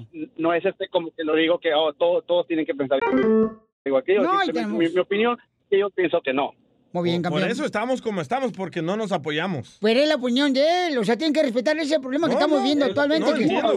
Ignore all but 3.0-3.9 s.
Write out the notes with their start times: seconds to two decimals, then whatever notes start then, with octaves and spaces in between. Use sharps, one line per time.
3.02 A#4
3.07 G4
3.12 C4
3.18 G4
3.23 A3